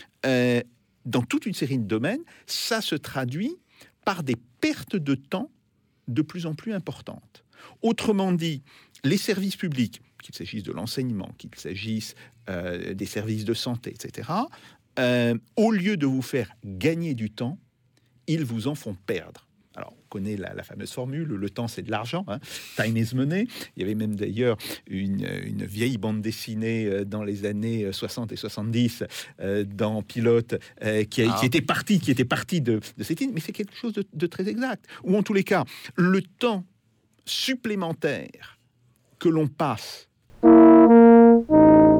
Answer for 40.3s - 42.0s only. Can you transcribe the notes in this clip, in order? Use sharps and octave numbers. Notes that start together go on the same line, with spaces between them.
A#3 E4
A#3
A1 D#4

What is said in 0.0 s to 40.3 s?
Euh, dans toute une série de domaines, ça se traduit par des pertes de temps de plus en plus importantes. Autrement dit, les services publics, qu'il s'agisse de l'enseignement, qu'il s'agisse des services de santé, etc., euh, au lieu de vous faire gagner du temps, ils vous en font perdre. Alors, on connaît la, la fameuse formule, le temps c'est de l'argent, hein, time is money. Il y avait même d'ailleurs une, une vieille bande dessinée euh, dans les années 60 et 70 euh, dans Pilote euh, qui, Ah. qui était partie, qui était partie de, de cette idée, mais c'est quelque chose de, de très exact. Ou en tous les cas, le temps supplémentaire que l'on passe